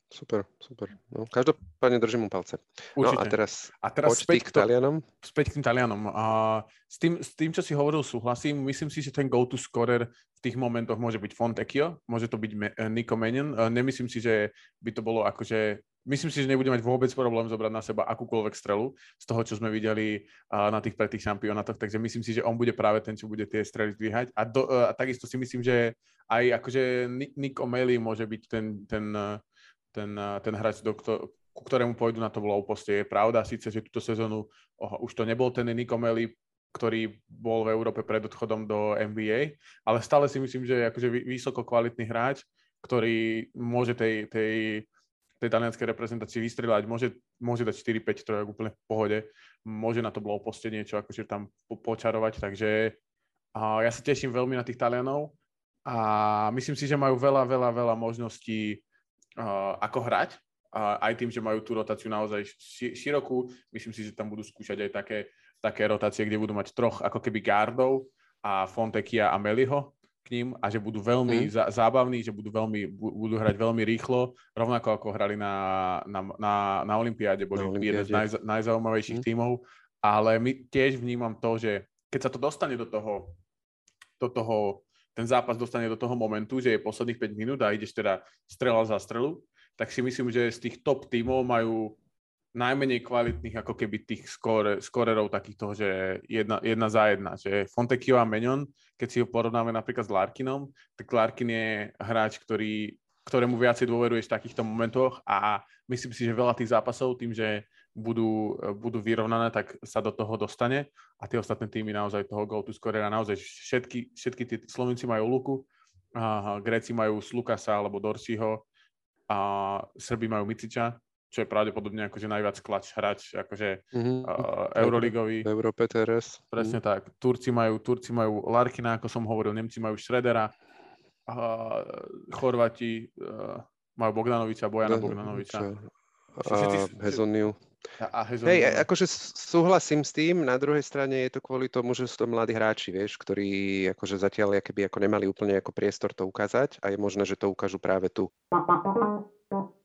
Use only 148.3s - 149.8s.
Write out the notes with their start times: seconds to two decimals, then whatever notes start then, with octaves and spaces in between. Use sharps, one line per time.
148.52 F3
148.69 F3
148.85 G3
148.96 A#3
149.02 G#3
149.52 G3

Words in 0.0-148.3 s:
Super, super. No, každopádne držím mu palce. Určite. No a teraz, a teraz späť k Talianom. Späť k tým Talianom. A s, tým, s tým, čo si hovoril, súhlasím. Myslím si, že ten go-to scorer v tých momentoch môže byť Fontecchio, môže to byť Me- eh, Nico Mannion. Nemyslím si, že by to bolo akože Myslím si, že nebude mať vôbec problém zobrať na seba akúkoľvek strelu z toho, čo sme videli na tých pretých šampionátoch, takže myslím si, že on bude práve ten, čo bude tie strely dvíhať. A, do, a takisto si myslím, že aj akože Nick O'Malley môže byť ten, ten ten, eh, ten hráč, do, ku ktorému pôjdu na to low poste. Je pravda síce, že túto sezónu oh, už to nebol ten Nico Melly, ktorý bol v Európe pred odchodom do NBA, ale stále si myslím, že je akože vysoko kvalitný hráč, ktorý môže tej, tej, tej talianskej reprezentácii vystrelať, môže, môže dať 4-5 trojok úplne v pohode, môže na to low poste niečo akože tam po, počarovať, takže a ja sa teším veľmi na tých Talianov a myslím si, že majú veľa, veľa, veľa možností ako hrať a aj tým, že majú tú rotáciu naozaj širokú, myslím si, že tam budú skúšať aj také, také rotácie, kde budú mať troch ako keby gardov a Fontekia a Meliho k ním a že budú veľmi mm. zá, zábavní, že budú, veľmi, budú hrať veľmi rýchlo, rovnako ako hrali na, na, na, na Olympiáde, boli na jeden z naj, najzaujímavejších mm. tímov, ale my tiež vnímam to, že keď sa to dostane do toho, do toho ten zápas dostane do toho momentu, že je posledných 5 minút a ideš teda strela za strelu, tak si myslím, že z tých top tímov majú najmenej kvalitných ako keby tých skore, skorerov takých toho, že jedna, jedna za jedna, že Fontecchio a Menion, keď si ho porovnáme napríklad s Larkinom, tak Larkin je hráč, ktorý, ktorému viacej dôveruješ v takýchto momentoch a myslím si, že veľa tých zápasov tým, že budú, budú vyrovnané, tak sa do toho dostane a tie ostatné týmy naozaj toho go to scorera, naozaj všetky, všetky tí Slovenci majú Luku, a Gréci majú Slukasa alebo Dorsiho, a Srby majú Miciča, čo je pravdepodobne akože najviac klač hráč akože mm-hmm. uh, Euroligový. Európe teraz. Presne mm. tak. Turci majú, Turci majú Larkina, ako som hovoril, Nemci majú Šredera, uh, Chorvati uh, majú Bogdanoviča, Bojana no, Bogdanoviča. A Hezoniu. A, a Hej, akože súhlasím s tým, na druhej strane je to kvôli tomu, že sú to mladí hráči, vieš, ktorí akože zatiaľ keby ako nemali úplne ako priestor to ukázať a je možné, že to ukážu práve tu.